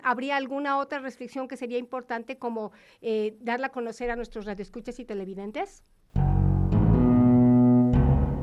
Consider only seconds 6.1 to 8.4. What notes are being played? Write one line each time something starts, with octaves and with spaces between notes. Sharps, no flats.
F#1
A1 G#2
B2
F1 C#2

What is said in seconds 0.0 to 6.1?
¿habría alguna otra restricción que sería importante como eh, darla a conocer a nuestros radioescuchas y televidentes?